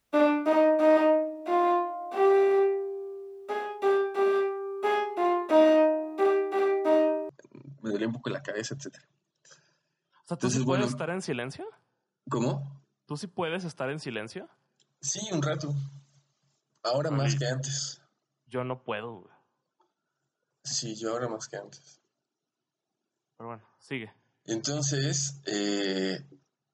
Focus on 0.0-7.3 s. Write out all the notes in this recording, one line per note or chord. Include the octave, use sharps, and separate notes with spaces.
D4
D#4
D#4
F4
G4
G#4
G4
G4
G#4
F4
D#4
G4
G4
D#4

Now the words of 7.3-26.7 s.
Me dolía un poco la cabeza, etcétera. Sea, ¿tú sí Entonces, puedes bueno. estar en silencio? ¿Cómo? ¿Tú sí puedes estar en silencio? Sí, un rato. Ahora Ay. más que antes. Yo no puedo, güey. Sí, yo ahora más que antes. Pero bueno, sigue. Entonces, eh,